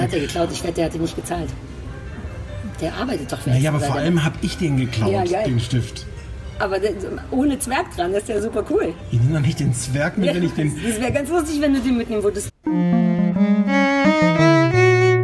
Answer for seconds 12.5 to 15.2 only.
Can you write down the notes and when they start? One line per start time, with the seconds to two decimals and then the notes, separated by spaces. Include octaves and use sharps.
12.66 F3 D#4
12.75 D4
12.93 A#3
13.01 A3
13.18 G#3
13.35 G3 G#3
13.70 C#4
14.04 G3 D#4
14.22 F3
14.30 E3
14.39 D#3 E4
14.48 D3
14.56 C#3
14.65 C3
14.74 A#2 F#4